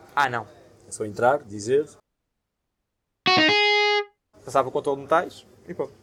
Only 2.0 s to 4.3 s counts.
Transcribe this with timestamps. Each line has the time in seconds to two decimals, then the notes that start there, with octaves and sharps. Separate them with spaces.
3.27 F#4
3.38 D#4
3.49 G#4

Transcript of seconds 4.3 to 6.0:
Passar o controle de metais e pronto.